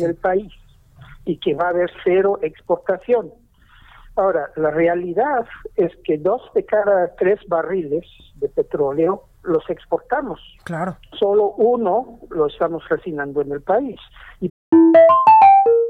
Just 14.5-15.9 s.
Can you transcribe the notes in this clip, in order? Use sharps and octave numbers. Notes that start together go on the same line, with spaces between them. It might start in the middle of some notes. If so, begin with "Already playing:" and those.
E4
E5
C6
A5
G5
A#4